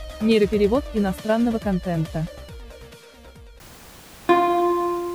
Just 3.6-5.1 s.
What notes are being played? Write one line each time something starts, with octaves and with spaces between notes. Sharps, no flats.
F4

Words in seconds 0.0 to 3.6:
Нейроперевод иностранного контента.